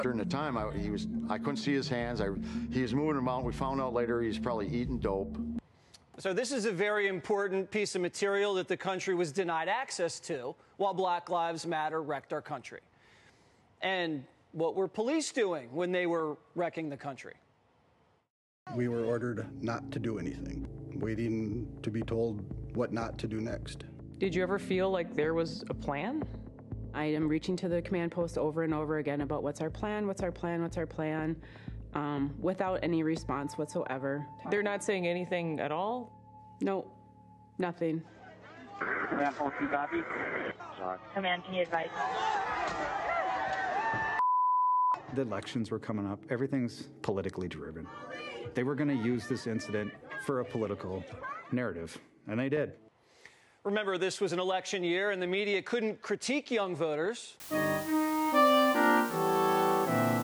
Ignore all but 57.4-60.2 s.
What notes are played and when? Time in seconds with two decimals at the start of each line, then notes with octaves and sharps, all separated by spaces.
57.51 G1 D#3 G3 D#4 C#5 D#5
57.87 D#4
58.33 C4 D5
58.74 A#3 C4 D4 F4 G4 A#4
59.11 E3 G3 B3 G4 A4 C#5
59.87 A#2 D3 E3 C4 D4 E5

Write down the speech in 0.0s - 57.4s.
During the time, I, he was, I couldn't see his hands. I, he was moving about. We found out later he's probably eating dope. So, this is a very important piece of material that the country was denied access to while Black Lives Matter wrecked our country. And what were police doing when they were wrecking the country? We were ordered not to do anything, waiting to be told what not to do next. Did you ever feel like there was a plan? I am reaching to the command post over and over again about what's our plan, what's our plan, what's our plan, um, without any response whatsoever. They're not saying anything at all? No, nothing. Command post, you copy? Command, can you advise? The elections were coming up. Everything's politically driven. They were going to use this incident for a political narrative, and they did. Remember, this was an election year, and the media couldn't critique young voters.